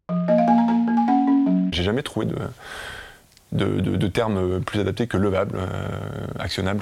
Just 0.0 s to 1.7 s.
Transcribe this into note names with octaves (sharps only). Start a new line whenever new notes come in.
F3
A#3 D#5
F5
A#3 G#5
A#5
A#3 A#5
A#3
G#5
C#4 F#5
C#4
F#3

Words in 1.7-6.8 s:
j'ai jamais trouvé de de, de, de terme plus adapté que levable, euh, actionnable,